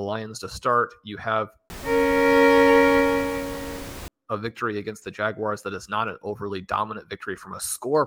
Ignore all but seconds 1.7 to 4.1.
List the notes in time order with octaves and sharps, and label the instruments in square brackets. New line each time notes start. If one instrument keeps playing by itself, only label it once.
[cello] C#4 A#4